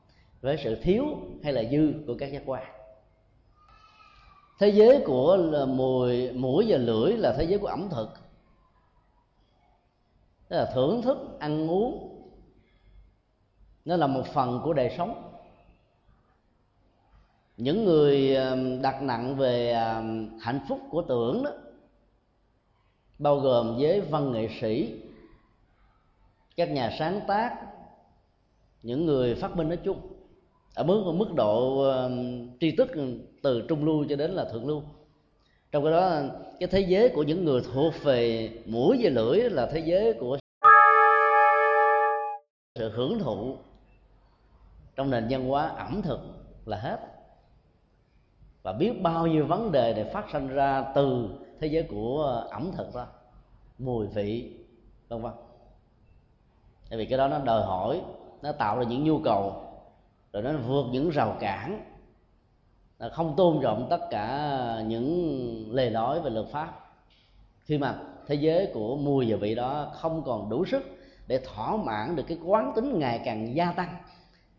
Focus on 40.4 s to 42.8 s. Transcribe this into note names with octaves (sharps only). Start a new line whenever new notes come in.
A4 D5 G#5 D#6 E6 G#6